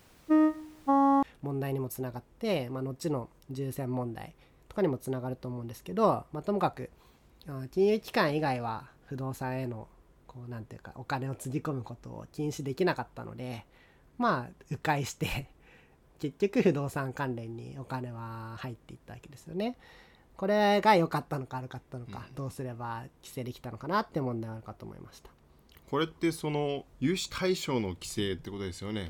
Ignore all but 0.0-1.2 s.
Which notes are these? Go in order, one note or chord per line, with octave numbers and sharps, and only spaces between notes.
D#4
C#4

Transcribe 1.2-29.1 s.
問題にもつながって、まあ後の重戦問題とかにもつながると思うんですけど、まあともかく、金融機関以外は不動産へのこうなんていうかお金をつぎ込むことを禁止できなかったので、まあ迂回して、結局不動産関連にお金は入っていったわけですよね。これが良かったのか悪かったのか、どうすれば規制できたのかなって問題はあるかと思いました。これってその融資対象の規制ってことですよね？